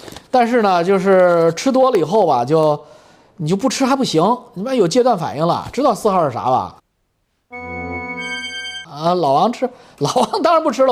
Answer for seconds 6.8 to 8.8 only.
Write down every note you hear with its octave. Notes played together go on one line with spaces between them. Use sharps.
F2 B3 C#7
G6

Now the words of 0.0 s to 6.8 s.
但是呢，就是吃多了以后吧，就你就不吃还不行，你妈有戒断反应了。知道四号是啥吧？